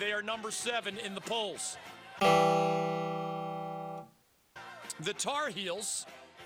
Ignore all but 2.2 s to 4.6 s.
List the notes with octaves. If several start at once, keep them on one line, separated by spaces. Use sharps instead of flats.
E3 G3